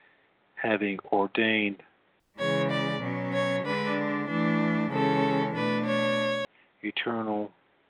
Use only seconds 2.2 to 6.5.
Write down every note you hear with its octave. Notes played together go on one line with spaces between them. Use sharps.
C#3 E3 G#3 C#5
D5
B2 F#3 C#4
C#5
D3 G#3 D4 B4
E3 A3 D4
C#3 E3 G#3 C#4 A4
B2 A3 D4 B4
C#5